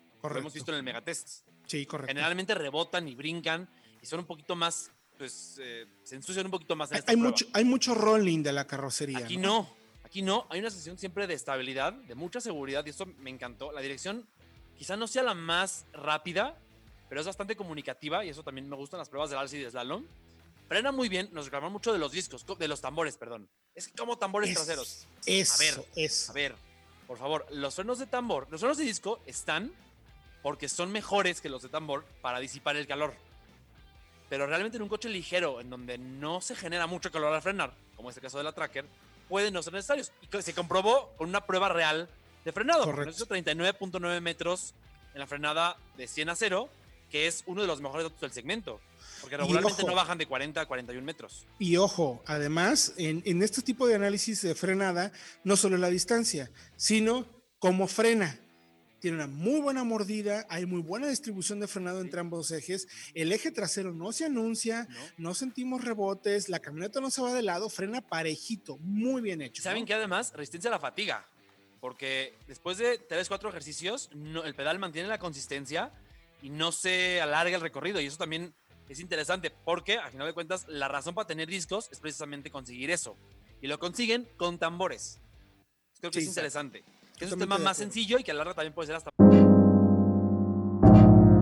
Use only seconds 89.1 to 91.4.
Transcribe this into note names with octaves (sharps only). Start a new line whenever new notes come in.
G2 F3 G#3 C4 D#4
A#1 G#2 F3